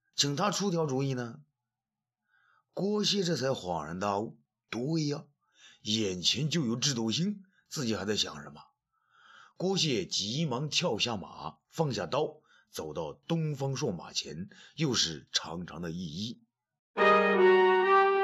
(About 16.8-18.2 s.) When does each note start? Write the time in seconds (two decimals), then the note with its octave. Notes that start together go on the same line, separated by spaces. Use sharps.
16.96 G3 G#4 A#4 D#5
17.36 F#4 A#5
17.86 G4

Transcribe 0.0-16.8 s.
请他出条主意呢？郭谢这才恍然大悟：对呀，眼前就有智斗星，自己还在想什么？郭谢急忙跳下马，放下刀，走到东方朔马前，又是长长的一揖